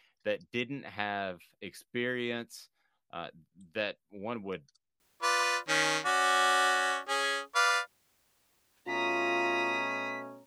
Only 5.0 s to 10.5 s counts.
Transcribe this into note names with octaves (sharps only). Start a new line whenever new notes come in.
F4 B4 D5
D#3 C#4
C#4 F#4 D5
C#4 G#4
B4 D5 F5
B2 A3 C#4 F4 A#5 D#6 B6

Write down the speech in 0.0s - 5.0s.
that didn't have experience uh, that one would